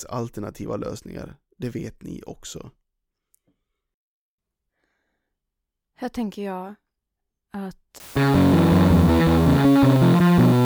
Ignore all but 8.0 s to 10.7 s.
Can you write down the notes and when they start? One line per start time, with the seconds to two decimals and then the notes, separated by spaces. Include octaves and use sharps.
8.16 C#3
8.35 F#2
8.53 E3
8.72 F#2
8.90 E2
9.09 E3
9.27 E2
9.46 C#3
9.65 C#4
9.83 C3
10.01 F3
10.20 F3
10.38 B2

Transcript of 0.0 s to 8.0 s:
alternativa lösningar, det vet ni också. Här tänker jag att